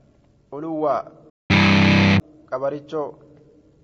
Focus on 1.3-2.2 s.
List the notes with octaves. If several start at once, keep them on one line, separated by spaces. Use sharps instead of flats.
G2 E3